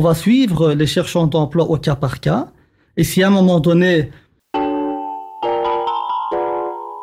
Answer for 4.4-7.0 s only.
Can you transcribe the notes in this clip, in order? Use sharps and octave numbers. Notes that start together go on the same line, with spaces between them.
D4 F#4 A4 C#5 G5 A5
F4 A#4 D5 G5 G#5 A#5
A5 B5
A#5 C6
A5 B5
F4 G#4 B4 D5 F#5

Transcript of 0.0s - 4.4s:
va suivre les chercheurs d'emploi au cas par cas. Et si à un moment donné,